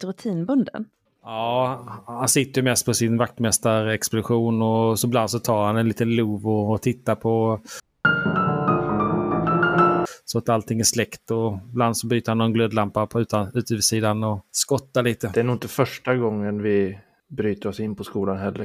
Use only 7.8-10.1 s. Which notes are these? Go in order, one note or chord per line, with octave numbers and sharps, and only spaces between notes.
F#1 F6
F#2
E6
D3
A#1 D#6
G#2
D6
A#1
A1 D6
F3 E6
F6
F3
E6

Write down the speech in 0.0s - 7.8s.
rutinbunden. Ja, han sitter ju mest på sin vaktmästarexpedition och så ibland så tar han en liten lov och, tittar på